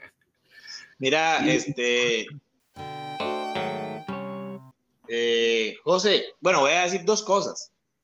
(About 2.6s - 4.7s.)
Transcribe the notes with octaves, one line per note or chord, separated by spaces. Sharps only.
B2 D3 G5
A3 D4 F#4 A4 C5 D#5
G#2 D#3 F#3 A3
C3 G3 C#4 C#5